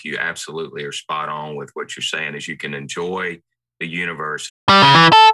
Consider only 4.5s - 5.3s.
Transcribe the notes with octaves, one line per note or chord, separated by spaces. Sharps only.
G3
C#3
E3
A4